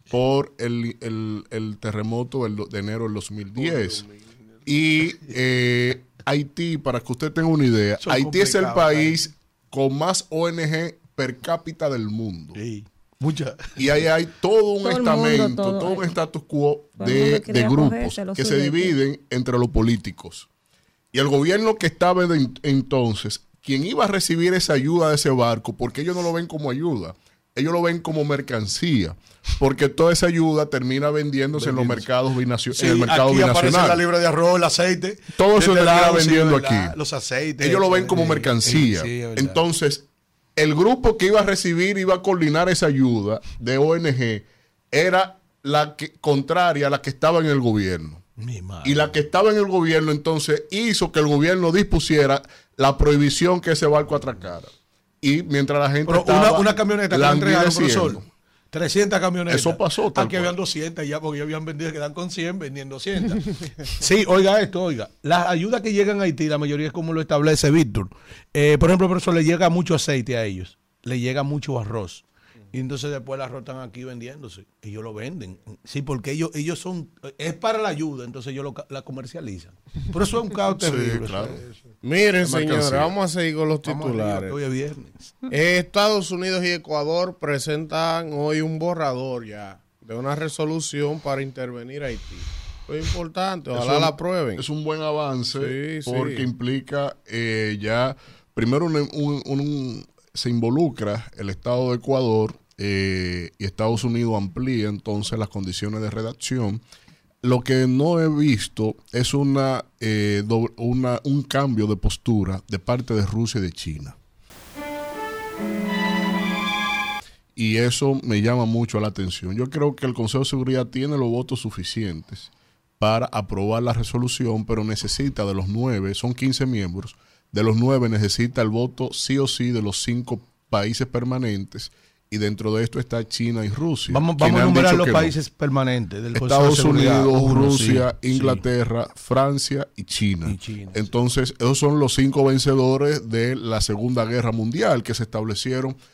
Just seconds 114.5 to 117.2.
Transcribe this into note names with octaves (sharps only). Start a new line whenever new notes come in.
D4
A4
F#3 G#3 E4
A5 B5
G#5 C6 D6